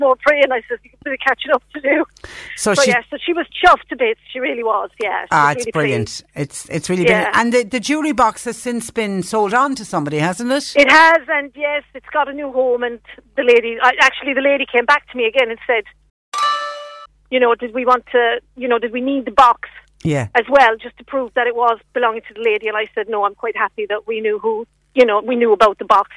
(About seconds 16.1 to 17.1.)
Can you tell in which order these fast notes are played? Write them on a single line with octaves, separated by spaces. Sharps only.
D6 E6 D5